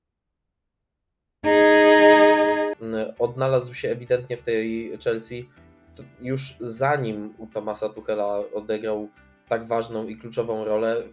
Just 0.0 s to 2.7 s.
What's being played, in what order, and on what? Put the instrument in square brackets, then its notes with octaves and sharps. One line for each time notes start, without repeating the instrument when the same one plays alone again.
[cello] D#4 G#4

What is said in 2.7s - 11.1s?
odnalazł się ewidentnie w tej Chelsea. Już zanim u Tomasa Tuchela odegrał tak ważną i kluczową rolę.